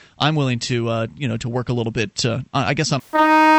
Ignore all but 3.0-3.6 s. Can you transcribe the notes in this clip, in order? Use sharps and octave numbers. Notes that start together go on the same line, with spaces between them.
D#4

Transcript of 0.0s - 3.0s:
I'm willing to uh, you know to work a little bit, uh, I guess, on